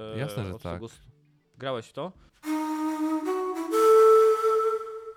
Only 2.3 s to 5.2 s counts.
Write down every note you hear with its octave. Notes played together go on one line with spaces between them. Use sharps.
D#4
F#4
E4
A4